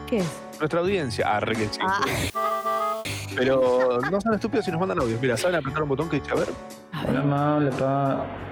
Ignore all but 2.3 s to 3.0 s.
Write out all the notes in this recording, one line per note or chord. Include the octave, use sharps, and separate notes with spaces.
A3 G4
G#4
G4
A3 G4
G#4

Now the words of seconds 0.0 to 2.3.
¿Qué es? Nuestra audiencia. Ah, re que sí. Ah.